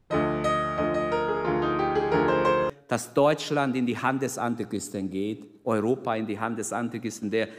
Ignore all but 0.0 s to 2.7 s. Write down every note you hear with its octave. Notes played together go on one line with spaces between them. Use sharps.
D2 D3 F3 D#5
D#5
D2 D3 F3 D#5
D#5
A#4
G#4
D2 D3 F3 F4
D#4
G4
G#4
D2 D3 F3 A#4
C5
C5